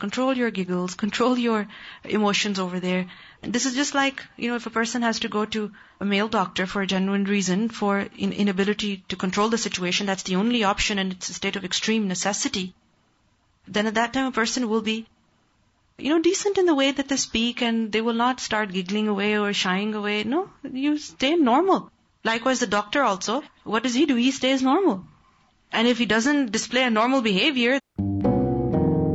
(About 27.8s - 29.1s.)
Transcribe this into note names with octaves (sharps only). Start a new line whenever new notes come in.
G2
C2 A#2 B3 C#4
D#1 F2 D#3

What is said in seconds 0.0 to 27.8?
control your giggles, control your emotions over there. And this is just like, you know, if a person has to go to a male doctor for a genuine reason, for in, inability to control the situation, that's the only option and it's a state of extreme necessity, then at that time a person will be you know, decent in the way that they speak and they will not start giggling away or shying away. No, you stay normal. Likewise, the doctor also, what does he do? He stays normal. And if he doesn't display a normal behavior,